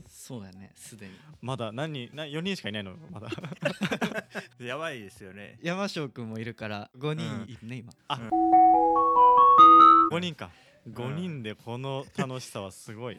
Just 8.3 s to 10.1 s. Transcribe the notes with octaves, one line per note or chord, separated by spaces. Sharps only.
E4 F#5
F#5
B4 G#5
C#6
B4 B5
C#6
E4 D#6
E6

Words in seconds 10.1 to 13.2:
5人か 5人でこの楽しさはすごい。